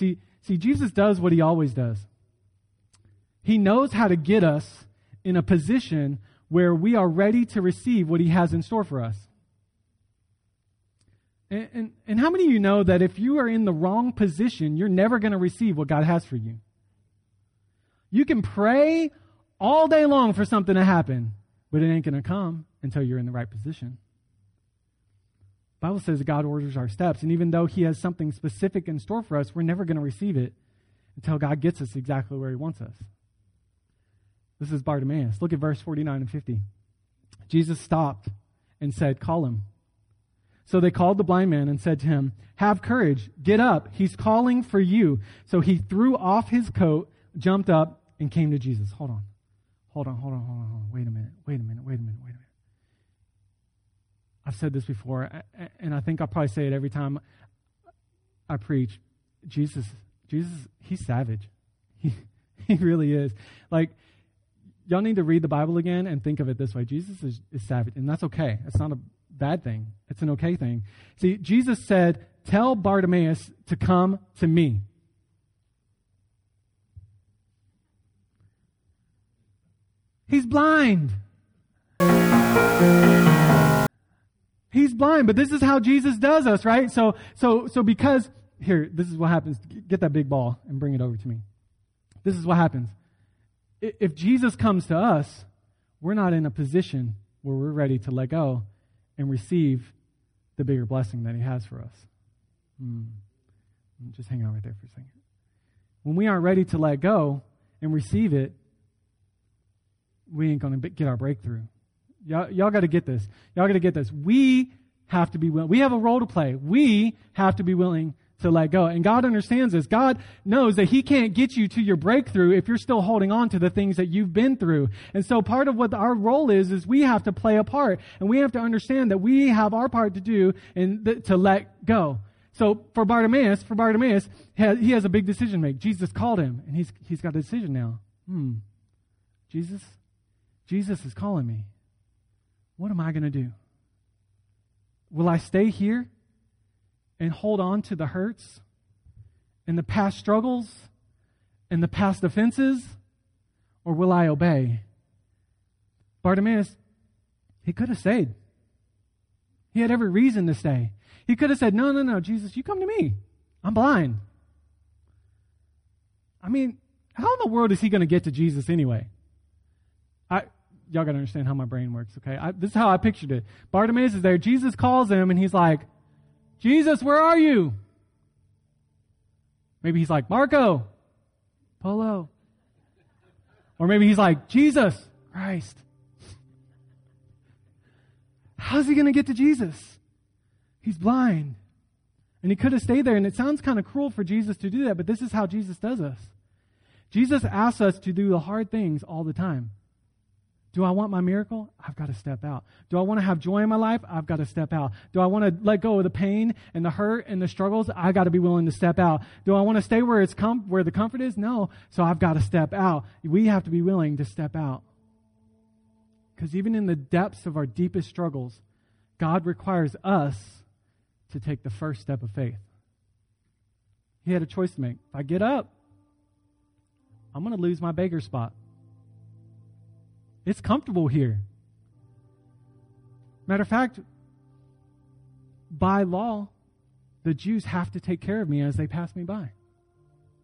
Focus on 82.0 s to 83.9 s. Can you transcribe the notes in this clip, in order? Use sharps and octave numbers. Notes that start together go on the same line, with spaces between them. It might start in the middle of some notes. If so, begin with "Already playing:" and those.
Already playing: F3 C#5
A#1
A#2
A#1 A#4
F3
A#1
D#3
F1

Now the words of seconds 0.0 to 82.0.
See, See, Jesus does what he always does. He knows how to get us in a position where we are ready to receive what he has in store for us. And, and, and how many of you know that if you are in the wrong position, you're never going to receive what God has for you? You can pray all day long for something to happen, but it ain't going to come until you're in the right position. Bible says God orders our steps, and even though He has something specific in store for us, we're never going to receive it until God gets us exactly where He wants us. This is Bartimaeus. Look at verse 49 and 50. Jesus stopped and said, Call him. So they called the blind man and said to him, Have courage, get up, he's calling for you. So he threw off his coat, jumped up, and came to Jesus. Hold on. Hold on, hold on, hold on, hold on. Wait a minute, wait a minute, wait a minute, wait a minute. I've said this before, and I think I'll probably say it every time I preach. Jesus, Jesus, he's savage. He, he really is. Like, y'all need to read the Bible again and think of it this way Jesus is, is savage, and that's okay. It's not a bad thing, it's an okay thing. See, Jesus said, Tell Bartimaeus to come to me. He's blind.